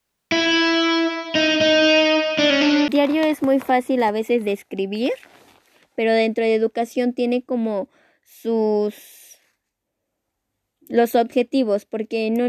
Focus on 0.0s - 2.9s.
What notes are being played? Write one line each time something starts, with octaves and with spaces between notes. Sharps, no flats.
E4
D#4
D#4
D4
C#4
D4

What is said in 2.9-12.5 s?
diario es muy fácil a veces de escribir, pero dentro de educación tiene como sus los objetivos, porque no